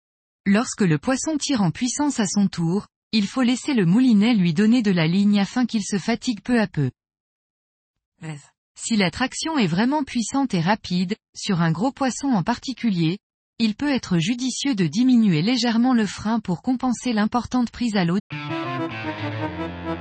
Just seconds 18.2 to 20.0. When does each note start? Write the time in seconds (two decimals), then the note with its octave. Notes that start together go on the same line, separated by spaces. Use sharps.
18.32 D3
18.50 D3 E4
18.63 C3 F4
18.77 E3 E4
18.91 A2
19.04 G#2 D#3 D#4
19.18 A2 D3 D4
19.31 A2
19.39 D#3 D#4
19.44 F2
19.58 E3 E4
19.85 E3 E4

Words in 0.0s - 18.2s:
Lorsque le poisson tire en puissance à son tour, il faut laisser le moulinet lui donner de la ligne afin qu'il se fatigue peu à peu. Si la traction est vraiment puissante et rapide, sur un gros poisson en particulier, il peut être judicieux de diminuer légèrement le frein pour compenser l'importante prise à l'eau